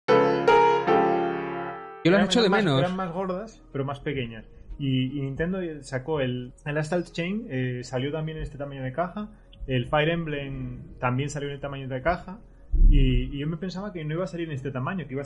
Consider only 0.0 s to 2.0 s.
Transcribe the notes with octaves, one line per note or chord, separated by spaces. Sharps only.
C#2 C#3 F3 A4 B4
G#4 A#4
C#2 C#3 F3 G4 A4